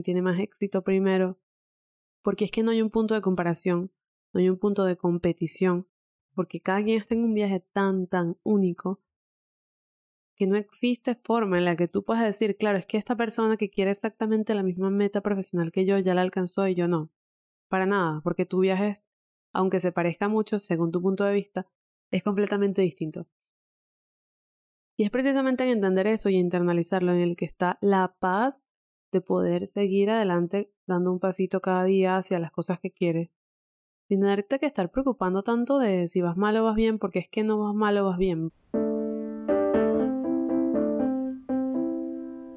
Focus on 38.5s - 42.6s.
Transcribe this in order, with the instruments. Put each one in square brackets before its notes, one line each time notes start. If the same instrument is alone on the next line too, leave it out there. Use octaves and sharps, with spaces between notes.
[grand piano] A3 D4
D4 G4
A3 D4
D4
C4
C4 E4
C4 E4
A3 D4
C4
C4
C4 E4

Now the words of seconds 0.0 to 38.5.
tiene más éxito primero. Porque es que no hay un punto de comparación, no hay un punto de competición, porque cada quien está en un viaje tan, tan único que no existe forma en la que tú puedas decir, claro, es que esta persona que quiere exactamente la misma meta profesional que yo ya la alcanzó y yo no. Para nada, porque tu viaje, aunque se parezca mucho según tu punto de vista, es completamente distinto. Y es precisamente en entender eso y internalizarlo en el que está la paz de poder seguir adelante dando un pasito cada día hacia las cosas que quieres, sin tenerte que estar preocupando tanto de si vas mal o vas bien, porque es que no vas mal o vas bien,